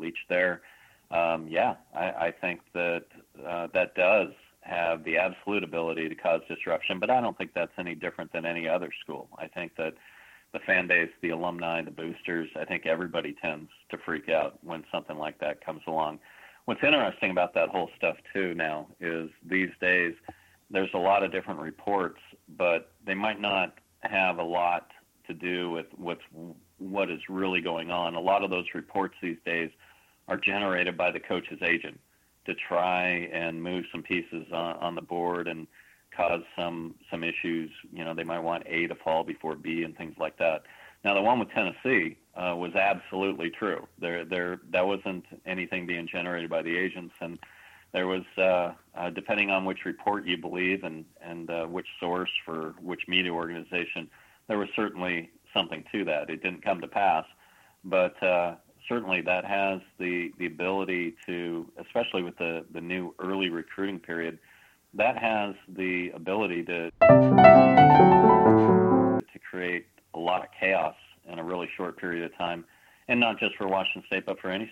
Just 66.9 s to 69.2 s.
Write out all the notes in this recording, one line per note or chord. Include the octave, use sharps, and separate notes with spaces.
E5
C3 D5
G3
F#5
E5
C4
D3 F#5
A5
F#3 G5
A5
A3
B5
A2
F#3
C4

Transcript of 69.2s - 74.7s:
to create a lot of chaos in a really short period of time and not just for Washington State, but for any